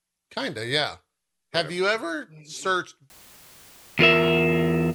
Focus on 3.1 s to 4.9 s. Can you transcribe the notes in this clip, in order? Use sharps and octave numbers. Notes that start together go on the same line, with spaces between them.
E2 F4 A#4 E5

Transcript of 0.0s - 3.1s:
Kinda, yeah. Have you ever searched